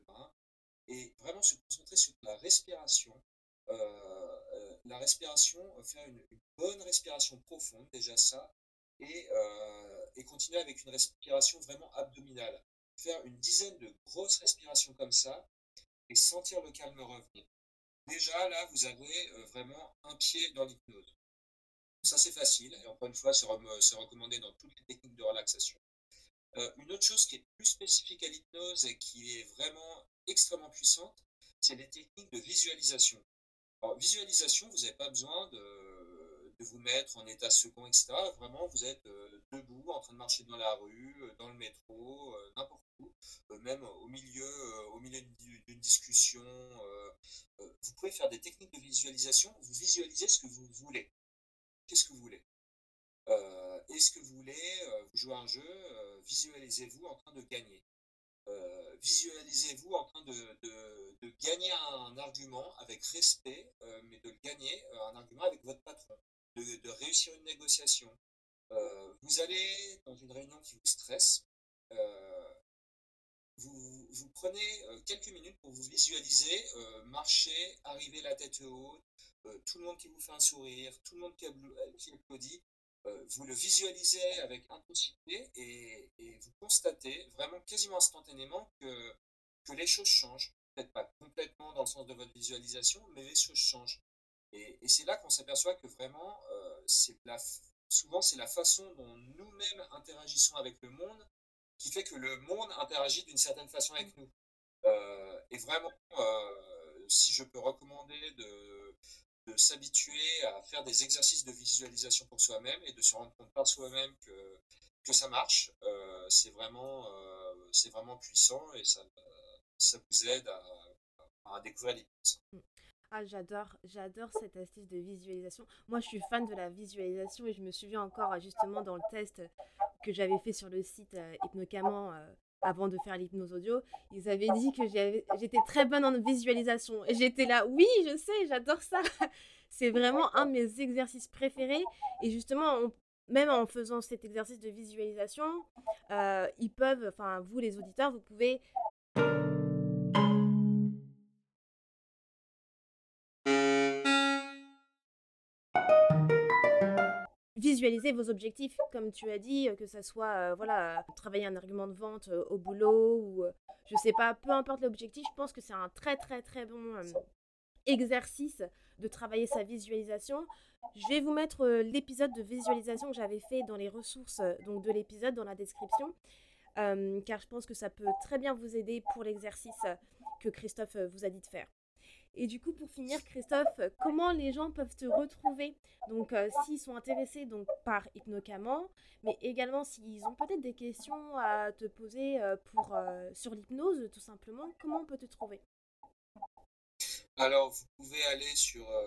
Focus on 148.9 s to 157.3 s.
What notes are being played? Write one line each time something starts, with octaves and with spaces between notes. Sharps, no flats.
B1 D3 A#4
C#3 G#3 B5 C6
C#3
C#4
F#5
D#5
D#3
A#4
B5
D5
G3
F5